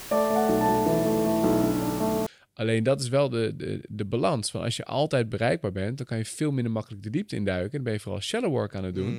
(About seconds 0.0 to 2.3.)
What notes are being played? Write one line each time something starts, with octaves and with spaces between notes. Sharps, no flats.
A3 D5
A3
F#5
B1
A5
B1
E3
A3
A3
B1
D3
D4
A3